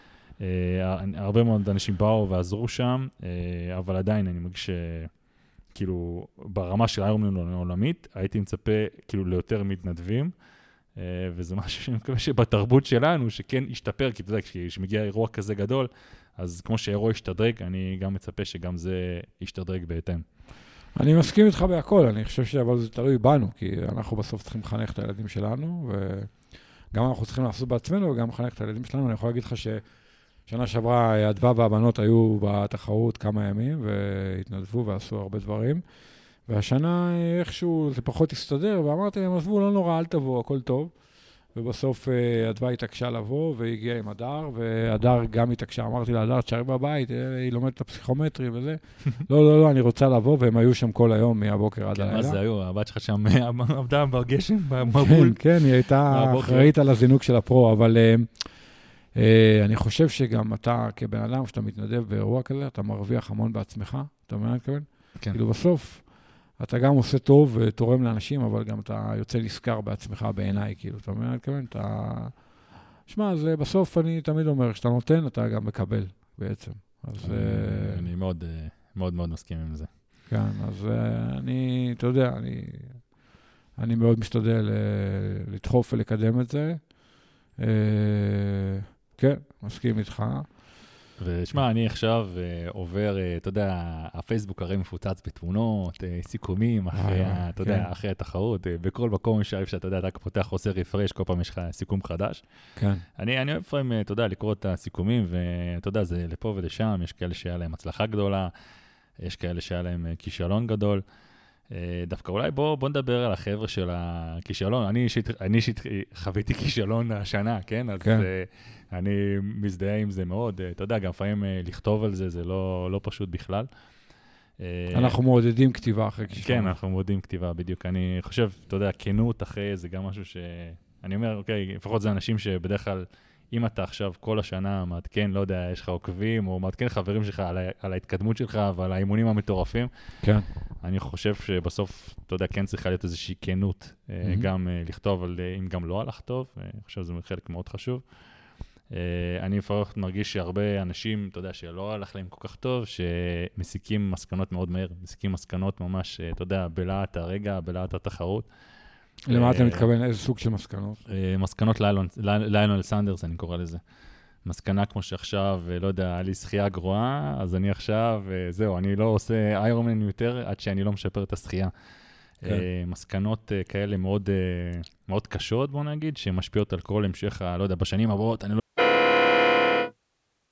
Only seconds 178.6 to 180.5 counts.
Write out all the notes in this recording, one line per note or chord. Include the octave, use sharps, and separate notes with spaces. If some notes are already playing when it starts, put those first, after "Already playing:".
A2 D3 G#3 C4 F4 B4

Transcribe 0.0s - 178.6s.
אה, הרבה מאוד אנשים באו ועזרו שם, אה, אבל עדיין אני מרגיש כאילו, ברמה של איירון העולמית, הייתי מצפה כאילו ליותר מתנדבים, אה, וזה משהו שאני מקווה שבתרבות שלנו, שכן ישתפר, כי אתה יודע, כשמגיע אירוע כזה גדול, אז כמו שאירוע ישתדרג, אני גם מצפה שגם זה ישתדרג בהתאם. אני מסכים איתך בהכל, אני חושב שאבל זה תלוי בנו, כי אנחנו בסוף צריכים לחנך את הילדים שלנו, וגם אנחנו צריכים לעשות בעצמנו וגם לחנך את הילדים שלנו. אני יכול להגיד לך ששנה שעברה אדווה והבנות היו בתחרות כמה ימים, והתנדבו ועשו הרבה דברים. והשנה איכשהו זה פחות הסתדר, ואמרתי להם, עזבו, לא נורא, אל תבואו, הכל טוב. ובסוף אה, אדווה התעקשה לבוא, והגיעה עם הדר, והדר גם התעקשה, אמרתי לה, הדר, תשארי בבית, אה, היא לומדת את הפסיכומטרי וזה. לא, לא, לא, אני רוצה לבוא, והם היו שם כל היום, מהבוקר עד כן, הלילה. מה זה היו? הבת שלך שם עבדה בגשם, במבול. כן, כן, היא הייתה. אחראית על הזינוק של הפרו, אבל אה, אה, אני חושב שגם אתה, כבן אדם, כשאתה מתנדב באירוע כזה, אתה מרוויח המון בעצמך, אתה מבין מה אני מתכוון? כן. כאילו בסוף, אתה גם עושה טוב ותורם לאנשים, אבל גם אתה יוצא נשכר בעצמך בעיניי, כאילו, אתה מבין מה אני מתכוון? אתה... שמע, זה בסוף, אני תמיד אומר, כשאתה נותן, אתה גם מקבל, בעצם. אז... אה, אני מאוד אה, מאוד מאוד מסכים עם זה. כן, אז אה, אני, אתה יודע, אני, אני מאוד משתדל אה, לדחוף ולקדם את זה. אה, כן, מסכים איתך. ושמע, אני עכשיו אה, עובר, אה, אתה יודע, הפייסבוק הרי מפוצץ בתמונות, אה, סיכומים, אחרי, אתה יודע, כן. אחרי התחרות, בכל מקום אפשר, שאתה יודע, אתה פותח, עושה רפרש, כל פעם יש לך סיכום חדש. כן, אני, אני אוהב לפעמים, אתה יודע, לקרוא את הסיכומים, ואתה יודע, זה לפה ולשם, יש כאלה שהיה להם הצלחה גדולה, יש כאלה שהיה להם כישלון גדול. אה, דווקא אולי בוא, בוא נדבר על החבר'ה של הכישלון. אני אישית, אני אישית חוויתי כישלון השנה, כן? אז כן. אה, אני מזדהה עם זה מאוד. אה, אתה יודע, גם לפעמים לכתוב על זה, זה לא, לא פשוט בכלל. אנחנו מעודדים כתיבה אחרי כישלון. כן, אנחנו מודים כתיבה, בדיוק. אני חושב, אתה יודע, כנות אחרי זה גם משהו ש... אני אומר, אוקיי, לפחות זה אנשים שבדרך כלל, אם אתה עכשיו כל השנה מעדכן, לא יודע, יש לך עוקבים, או מעדכן חברים שלך על, ה- על ההתקדמות שלך ועל האימונים המטורפים, כן, אני חושב שבסוף, אתה יודע, כן צריכה להיות איזושהי כנות, מהמם. גם אה, לכתוב על אה, אם גם לא הלך טוב, אני חושב שזה חלק מאוד חשוב. אני לפחות מרגיש שהרבה אנשים, אתה יודע, שלא הלך להם כל כך טוב, שמסיקים מסקנות מאוד מהר, מסיקים מסקנות ממש, אתה יודע, בלהט הרגע, בלהט התחרות. למה אתה אה, מתכוון? איזה סוג של מסקנות? אה, מסקנות ליונל סנדרס, אני קורא לזה. מסקנה כמו שעכשיו, אה, לא יודע, היה לי שחייה גרועה, אז אני עכשיו, זהו, אני לא עושה איירומן יותר עד שאני לא משפר את השחייה. כן. מסקנות כאלה מאוד, מאוד קשות, בוא נגיד, שמשפיעות על כל המשך, ה- לא יודע, בשנים הבאות, אני לא